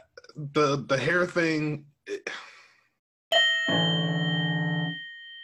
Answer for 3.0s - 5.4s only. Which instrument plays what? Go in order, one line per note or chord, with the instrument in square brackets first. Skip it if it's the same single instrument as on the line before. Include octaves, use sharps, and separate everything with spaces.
[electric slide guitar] E5 [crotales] A#6 F#7 G7
[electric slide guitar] D3 E3 C#4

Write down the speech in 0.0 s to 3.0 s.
the the hair thing. It,